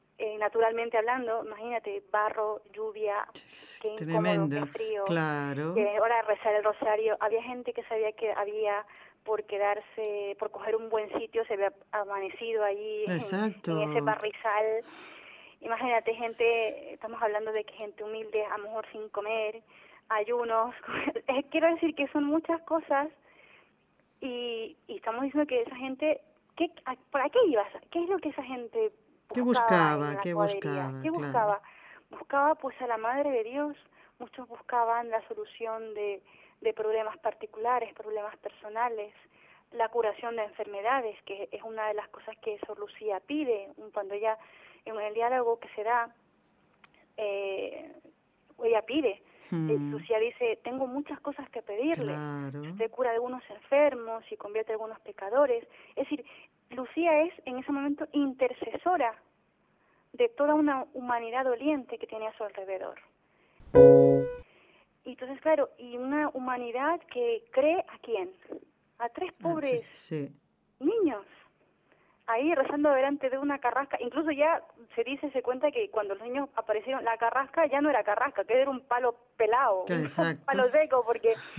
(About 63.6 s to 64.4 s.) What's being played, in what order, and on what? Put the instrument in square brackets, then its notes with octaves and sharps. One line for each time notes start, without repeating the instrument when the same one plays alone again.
[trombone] C#3 [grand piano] B4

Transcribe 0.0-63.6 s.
eh, naturalmente hablando, imagínate, barro, lluvia, qué incómodo, qué frío, claro. hora de rezar el rosario, había gente que sabía que había por quedarse, por coger un buen sitio, se ve amanecido allí en, ese barrizal. Imagínate gente, estamos hablando de que gente humilde, a lo mejor sin comer, ayunos, quiero decir que son muchas cosas y, y estamos diciendo que esa gente, ¿qué, ¿para qué ibas? ¿Qué es lo que esa gente buscaba? ¿Qué buscaba? ¿Qué buscaba? Buscaba pues a la Madre de Dios, muchos buscaban la solución de de problemas particulares, problemas personales, la curación de enfermedades, que es una de las cosas que Sor Lucía pide cuando ella, en el diálogo que se da, eh, ella pide. Hmm. Lucía dice, tengo muchas cosas que pedirle. Usted cura a algunos enfermos y convierte a algunos pecadores. Es decir, Lucía es en ese momento intercesora de toda una humanidad doliente que tiene a su alrededor.